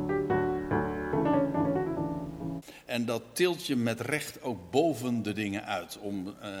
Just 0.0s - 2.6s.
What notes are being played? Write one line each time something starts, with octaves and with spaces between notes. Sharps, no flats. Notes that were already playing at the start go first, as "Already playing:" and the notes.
Already playing: D2 D3 F#3
G4
D2 D3 F#3 F#4
D2 D3 F#3
D2 C#3 E3 A3
D4
C#4
D2 C#3 E3 D4
C#4
F#4
E4
D2 C#3 E3 D4
C#3 E3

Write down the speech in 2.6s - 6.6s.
En dat tilt je met recht ook boven de dingen uit. Om uh,